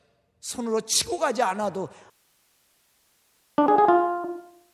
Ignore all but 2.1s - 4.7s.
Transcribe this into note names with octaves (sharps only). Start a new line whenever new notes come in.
D4
G#4
G#4
F4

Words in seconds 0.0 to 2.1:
손으로 치고 가지 않아도